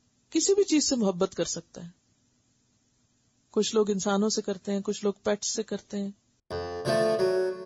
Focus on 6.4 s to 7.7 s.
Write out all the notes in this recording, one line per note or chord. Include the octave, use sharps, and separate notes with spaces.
F2
D3 F3 A3
F#3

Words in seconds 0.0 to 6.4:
کسی بھی چیز سے محبت کر سکتا ہے۔ کچھ لوگ انسانوں سے کرتے ہیں، کچھ لوگ پیٹ سے کرتے ہیں،